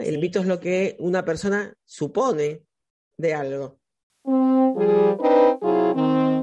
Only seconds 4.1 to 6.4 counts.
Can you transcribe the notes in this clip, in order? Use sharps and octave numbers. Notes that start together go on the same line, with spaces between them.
C4
F3 G3 G#4
C4 D4 D#4 B4
C3 F#3 E4 F4 G#4
D#3 C4